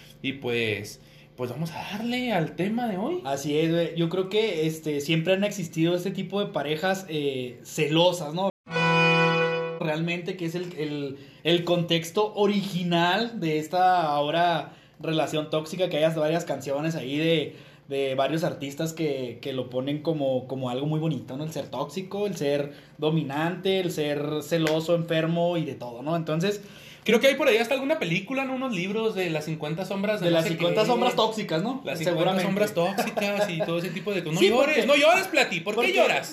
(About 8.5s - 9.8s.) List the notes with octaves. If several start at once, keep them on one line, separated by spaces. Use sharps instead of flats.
E3 F#4 B4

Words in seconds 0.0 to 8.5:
y pues pues vamos a darle al tema de hoy. Así es. Yo creo que este, siempre han existido este tipo de parejas eh, celosas, ¿no?